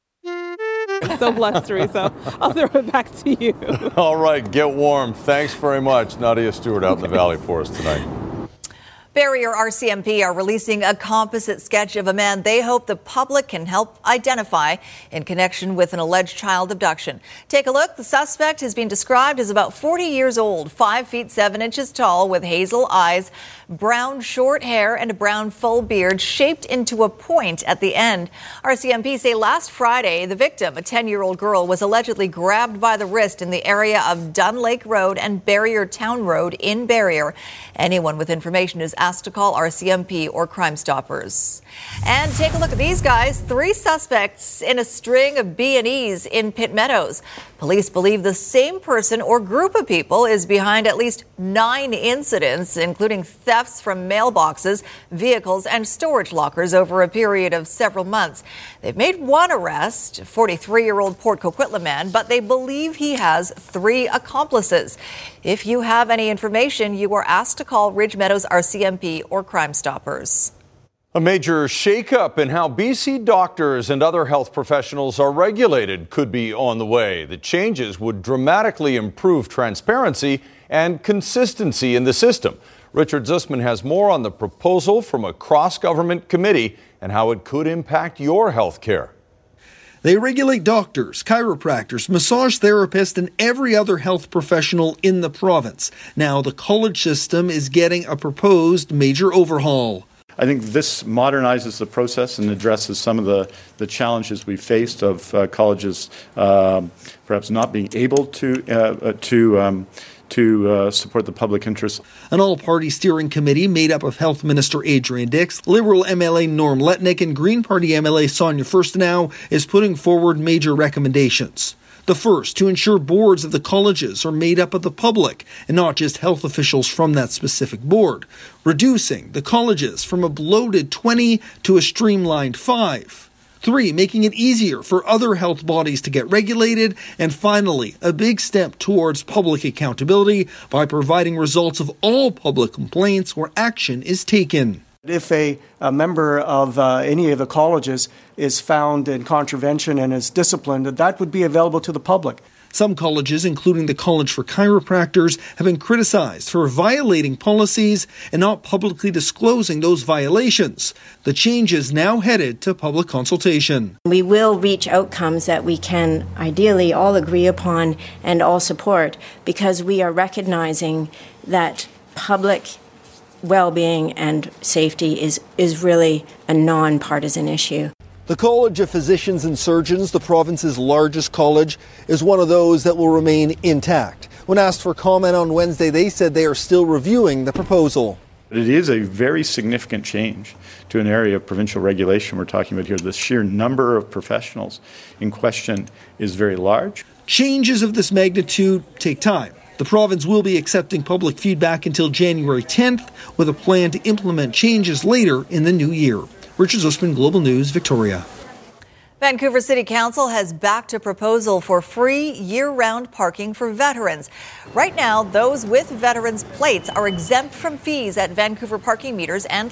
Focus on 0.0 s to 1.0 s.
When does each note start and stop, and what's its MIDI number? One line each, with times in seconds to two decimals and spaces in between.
0.24 0.54 65
0.58 0.86 69
0.87 0.97 67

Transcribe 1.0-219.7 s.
It's so blustery, so I'll throw it back to you. All right, get warm. Thanks very much, Nadia Stewart out in the valley for us tonight. Barriere RCMP are releasing a composite sketch of a man they hope the public can help identify in connection with an alleged child abduction. Take a look. The suspect has been described as about 40 years old, 5 feet 7 inches tall, with hazel eyes, brown short hair, and a brown full beard shaped into a point at the end. RCMP say last Friday, the victim, a 10 year old girl, was allegedly grabbed by the wrist in the area of Dunn Lake Road and Barriere Town Road in Barriere. Anyone with information is asked to call RCMP or Crime Stoppers. And take a look at these guys. Three suspects in a string of B&Es in Pitt Meadows. Police believe the same person or group of people is behind at least nine incidents, including thefts from mailboxes, vehicles, and storage lockers over a period of several months. They've made one arrest, 43 year old Port Coquitlam man, but they believe he has three accomplices. If you have any information, you are asked to call Ridge Meadows RCMP or Crime Stoppers. A major shakeup in how BC doctors and other health professionals are regulated could be on the way. The changes would dramatically improve transparency and consistency in the system. Richard Zussman has more on the proposal from a cross government committee and how it could impact your health care. They regulate doctors, chiropractors, massage therapists, and every other health professional in the province. Now, the college system is getting a proposed major overhaul. I think this modernizes the process and addresses some of the, the challenges we faced of uh, colleges um, perhaps not being able to uh, uh, to um, to uh, support the public interest. An all party steering committee made up of Health Minister Adrian Dix, Liberal MLA Norm Letnick, and Green Party MLA Sonia Furstenau is putting forward major recommendations. The first, to ensure boards of the colleges are made up of the public and not just health officials from that specific board, reducing the colleges from a bloated 20 to a streamlined 5. Three, making it easier for other health bodies to get regulated. And finally, a big step towards public accountability by providing results of all public complaints where action is taken. If a, a member of uh, any of the colleges is found in contravention and is disciplined, that would be available to the public. Some colleges, including the College for Chiropractors, have been criticized for violating policies and not publicly disclosing those violations. The change is now headed to public consultation. We will reach outcomes that we can ideally all agree upon and all support because we are recognizing that public well-being and safety is is really a non-partisan issue. The College of Physicians and Surgeons, the province's largest college, is one of those that will remain intact. When asked for comment on Wednesday, they said they are still reviewing the proposal. It is a very significant change to an area of provincial regulation we're talking about here. The sheer number of professionals in question is very large. Changes of this magnitude take time. The province will be accepting public feedback until January 10th, with a plan to implement changes later in the new year. Richard Zussman, Global News, Victoria. Vancouver City Council has backed a proposal for free year round parking for veterans. Right now, those with veterans plates are exempt from fees at Vancouver parking meters and